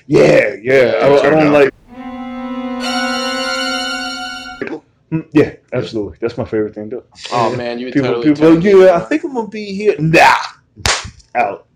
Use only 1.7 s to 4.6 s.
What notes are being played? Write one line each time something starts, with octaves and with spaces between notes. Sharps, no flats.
B3 C4
F#5 F6 F#6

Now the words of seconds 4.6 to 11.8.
people? Mm, Yeah, absolutely. That's my favorite thing to do. Oh man, you people, totally. people, totally yeah, I think I'm gonna be here. Nah, out.